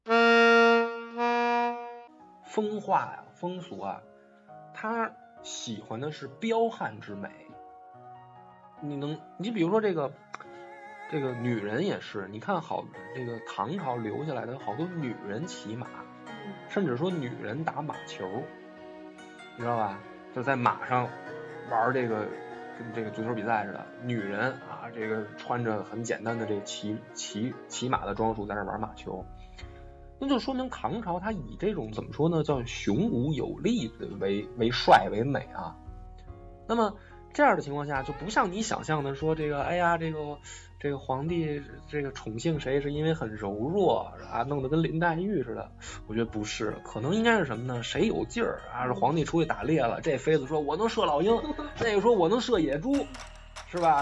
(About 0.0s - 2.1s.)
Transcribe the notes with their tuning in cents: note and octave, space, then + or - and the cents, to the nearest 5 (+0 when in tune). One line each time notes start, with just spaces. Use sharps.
A#3 -10
A#3 +40